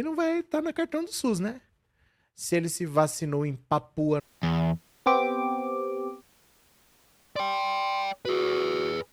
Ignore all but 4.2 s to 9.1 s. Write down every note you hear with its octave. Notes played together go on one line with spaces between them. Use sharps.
E2
B3 C4 G4 D6
D5 G5 C6
F#4 G#4 B4